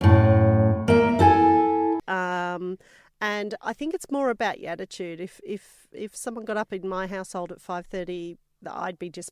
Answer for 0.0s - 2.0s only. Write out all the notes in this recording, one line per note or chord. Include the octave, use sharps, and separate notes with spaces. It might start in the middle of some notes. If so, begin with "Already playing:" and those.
F#2 A2
A#3 E5
E4 A4 G5 G#5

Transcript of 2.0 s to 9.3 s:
Um, and I think it's more about your attitude. If if if someone got up in my household at five thirty, I'd be just